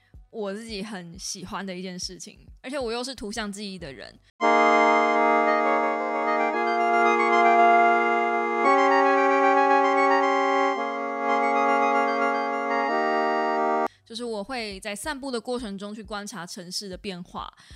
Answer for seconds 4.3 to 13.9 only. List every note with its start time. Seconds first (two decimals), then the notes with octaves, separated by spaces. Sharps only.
4.41 A#3 D#4 G#4 C6
5.47 D#5
5.65 C#5
5.82 C#5
5.99 C5
6.13 C#5
6.26 D#5
6.39 G5
6.52 A#3 F4 G#4 G#5
6.67 G6
6.79 F6
6.93 F6
7.05 D#6
7.19 C#6
7.32 C6
7.45 G5
7.58 F5
8.64 C#4 G4 C#6
8.77 C6
8.90 A#5
9.04 G#5
9.17 G5
9.30 G5
9.43 G5
9.56 G#5
9.70 G#5
9.83 C6
9.96 C#6
10.10 A#5
10.22 C6
10.76 A#3 C#4 G#4
11.28 C6
11.42 C#6
11.55 D#6
11.68 F6
11.81 D#6
11.94 F6
12.07 G6
12.21 F6
12.34 G6
12.52 F6
12.70 A#5
12.87 A#3 D#4 G4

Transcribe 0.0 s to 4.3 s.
我自己很喜欢的一件事情，而且我又是图像记忆的人，